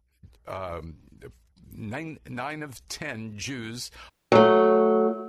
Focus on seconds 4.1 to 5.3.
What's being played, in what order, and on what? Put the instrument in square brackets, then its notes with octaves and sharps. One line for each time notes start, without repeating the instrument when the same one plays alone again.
[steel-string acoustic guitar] F#3 A3